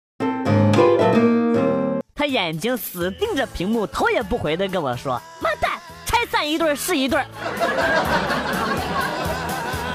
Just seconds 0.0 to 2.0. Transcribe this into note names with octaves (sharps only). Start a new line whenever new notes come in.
C4 A4
D#2 G#2 D3
F4 G4 G#4 B4 C5 D5
A#2 F#3 A4 B4 E5
A#3 D#4
D#2 G3 C4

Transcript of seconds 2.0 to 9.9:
他眼睛死盯着屏幕，头也不回的跟我说：“妈蛋，拆散一对是一对。”